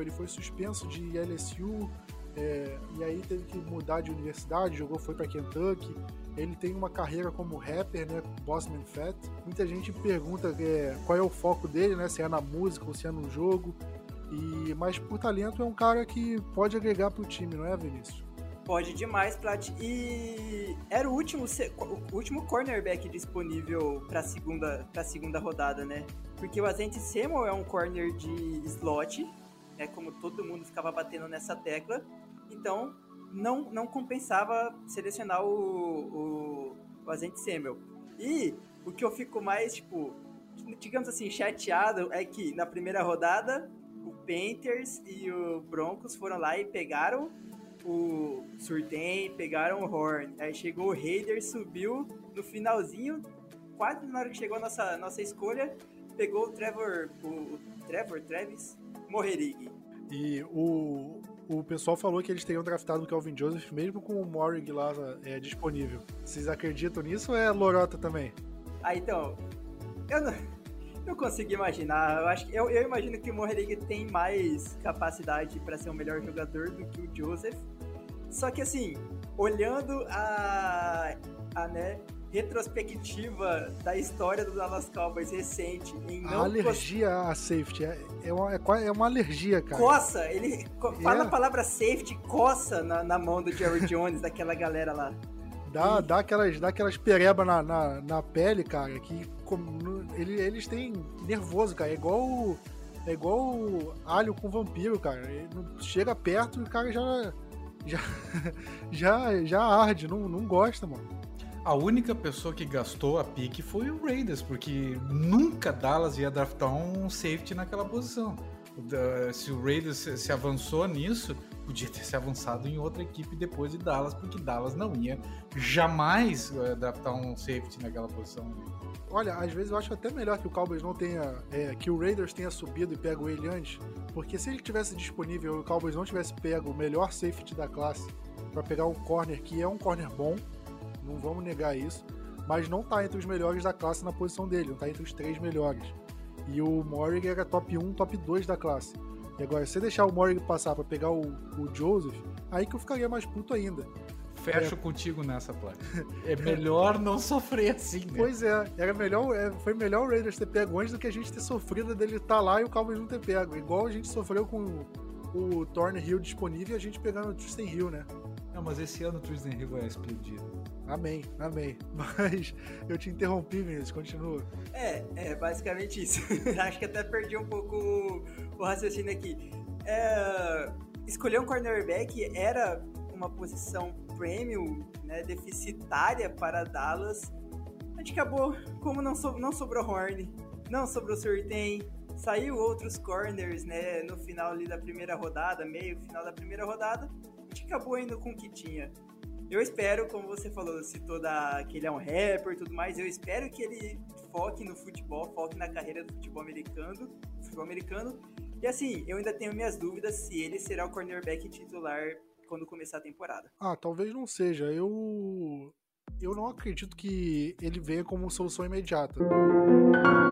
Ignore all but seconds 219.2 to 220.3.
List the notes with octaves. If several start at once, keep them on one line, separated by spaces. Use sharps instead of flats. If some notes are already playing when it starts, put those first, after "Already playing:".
Already playing: F3
F4
F3
B3
F3
F#6
C#4 C#6 F6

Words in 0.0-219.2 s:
Ele foi suspenso de LSU É, e aí teve que mudar de universidade, jogou, foi para Kentucky. Ele tem uma carreira como rapper, né? Bossman Fat. Muita gente pergunta é, qual é o foco dele, né? Se é na música ou se é no jogo. E, mas por talento é um cara que pode agregar pro time, não é, Vinícius? Pode demais, Plat. E era o último, o último cornerback disponível para segunda para segunda rodada, né? Porque o Azente Samuel é um corner de slot, né? Como todo mundo ficava batendo nessa tecla. Então, não, não compensava selecionar o, o, o Azente Samuel. E o que eu fico mais, tipo, digamos assim, chateado é que na primeira rodada o Panthers e o Broncos foram lá e pegaram o Surtain, pegaram o Horn. Aí chegou o Raider, subiu no finalzinho, quase na hora que chegou a nossa, nossa escolha, pegou o Trevor, o, Trevor, Travis Morrerig. E o, o pessoal falou que eles teriam draftado o Calvin Joseph mesmo com o Morig lá é, disponível. Vocês acreditam nisso ou é lorota também? Ah, então. Eu não, não consigo imaginar. Eu, acho, eu, eu imagino que o Morig tem mais capacidade para ser o melhor jogador do que o Joseph. Só que assim, olhando a, a né, retrospectiva da história do Dallas Cowboys recente em não. A alergia a safety é, é, uma, é uma alergia, cara. Coça, ele fala é. a palavra safety, coça na, na mão do Jerry Jones, daquela galera lá. Dá, dá aquelas, dá aquelas pereba na, na, na pele, cara, que ele, eles têm nervoso, cara. É igual, é igual alho com vampiro, cara. Ele chega perto e o cara já, já, já, já arde, não, não gosta, mano. A única pessoa que gastou a pique foi o Raiders, porque nunca Dallas ia draftar um safety naquela posição. Se o Raiders se avançou nisso, podia ter se avançado em outra equipe depois de Dallas, porque Dallas não ia jamais eh, draftar um safety naquela posição. Olha, às vezes eu acho até melhor que o Cowboys não tenha. É, que o Raiders tenha subido e pego ele antes. Porque se ele tivesse disponível e o Cowboys não tivesse pego o melhor safety da classe para pegar um corner que é um corner bom, não vamos negar isso, mas não tá entre os melhores da classe na posição dele, não tá entre os três melhores. E o Morig era top 1, top 2 da classe. E agora, se deixar o Morig passar para pegar o, o, Joseph, aí que eu ficaria mais puto ainda. Fecho é. contigo nessa, placa. É melhor não sofrer assim, né? Pois é, era melhor, é, foi melhor o Raiders ter pego antes do que a gente ter sofrido dele estar tá lá e o Cowboys não ter pego. Igual a gente sofreu com o, o Thorne Hill disponível e a gente pegando o Tristan Hill, né? Não, mas esse ano o Tristan Hill vai explodir. Amém, amém. Mas eu te interrompi, Vinícius, continua. É, é basicamente isso. Acho que até perdi um pouco o, raciocínio aqui. É, escolher um cornerback era uma posição premium, né, deficitária para Dallas. A gente acabou, como não, so, não sobrou Horn, não sobrou Surtain, saiu outros corners, né, no final ali da primeira rodada, meio final da primeira rodada, a gente acabou indo com o que tinha. Eu espero, como você falou, citou da, que ele é um rapper e tudo mais, eu espero que ele foque no futebol, foque na carreira do futebol americano, futebol americano. E assim, eu ainda tenho minhas dúvidas se ele será o cornerback titular quando começar a temporada. Ah, talvez não seja. Eu eu não acredito que ele venha como solução imediata.